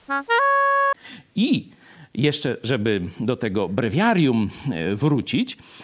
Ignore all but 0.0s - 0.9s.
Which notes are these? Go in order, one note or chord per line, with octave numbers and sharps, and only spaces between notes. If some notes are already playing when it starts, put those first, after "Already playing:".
C#4
A#4
C#5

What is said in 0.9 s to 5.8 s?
I jeszcze, żeby do tego brewiarium e, wrócić,